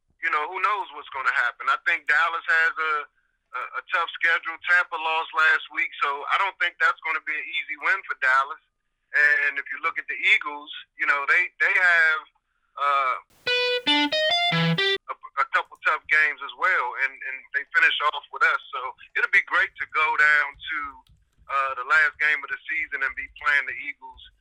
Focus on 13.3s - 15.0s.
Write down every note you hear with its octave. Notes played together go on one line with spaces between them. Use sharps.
B4
D4
D#5
F5
E3
G4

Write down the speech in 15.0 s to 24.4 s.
a, a couple tough games as well, and and they finish off with us. So it'll be great to go down to uh, the last game of the season and be playing the Eagles